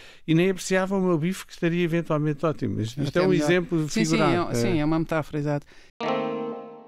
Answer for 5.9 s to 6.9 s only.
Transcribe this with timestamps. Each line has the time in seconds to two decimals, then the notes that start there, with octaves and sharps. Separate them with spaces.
6.01 A#3
6.03 D#3
6.06 A3
6.08 C4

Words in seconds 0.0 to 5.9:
e nem apreciava o meu bife que estaria eventualmente ótimo. Isto é um melhor. exemplo sim, figurado. Sim, é, sim, é uma metáfora, exato.